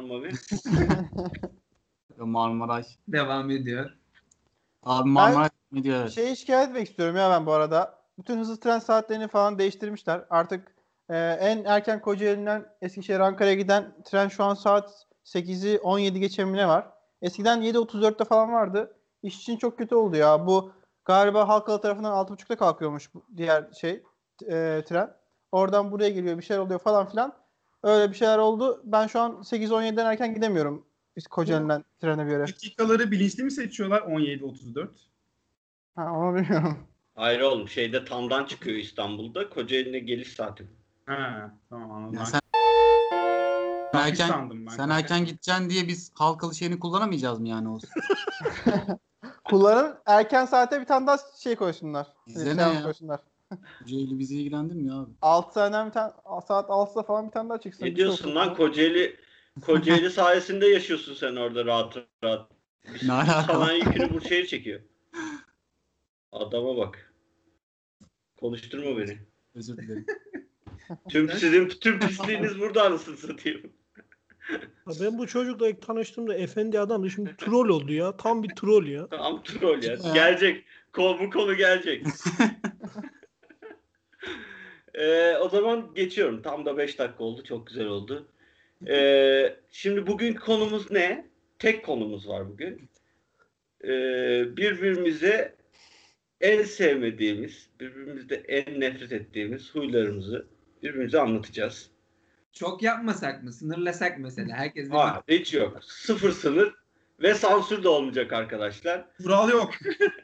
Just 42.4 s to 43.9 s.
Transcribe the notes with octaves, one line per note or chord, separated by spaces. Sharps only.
A#4 A5
F4 C#5